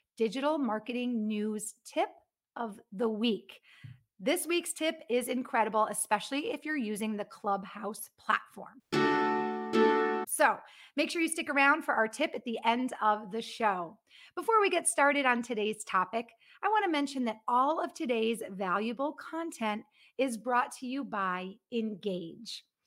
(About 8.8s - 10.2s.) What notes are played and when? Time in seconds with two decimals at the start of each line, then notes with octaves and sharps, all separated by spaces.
8.93 A3 D4 F#4 A4
9.73 A3 D4 F#4 A4